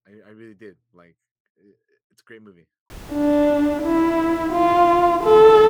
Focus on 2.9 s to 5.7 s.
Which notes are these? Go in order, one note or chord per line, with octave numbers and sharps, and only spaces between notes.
D4
E4
F4
A4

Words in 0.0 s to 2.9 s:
I, I really did. Like i- it's a great movie.